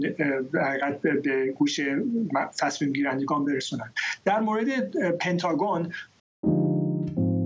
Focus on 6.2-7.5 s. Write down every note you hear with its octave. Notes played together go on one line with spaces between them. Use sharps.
D3 F3 G#3 D#4 G4
G#2 F3 C4